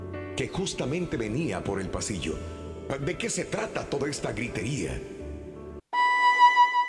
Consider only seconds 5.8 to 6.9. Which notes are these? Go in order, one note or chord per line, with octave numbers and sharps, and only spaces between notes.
B5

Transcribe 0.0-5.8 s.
que justamente venía por el pasillo. ¿De qué se trata toda esta gritería?